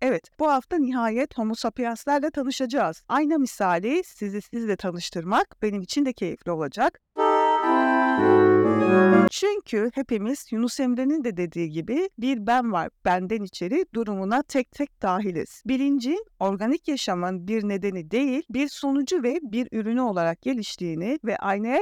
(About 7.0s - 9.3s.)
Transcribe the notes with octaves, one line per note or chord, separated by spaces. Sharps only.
D#4 G4 A4
C4 E4 G5 A5 B5
G#2 F#4 A4
A2 G#4 D5
G3 F#4 C#5 G#5 D#6
A2 C#5 D5 F5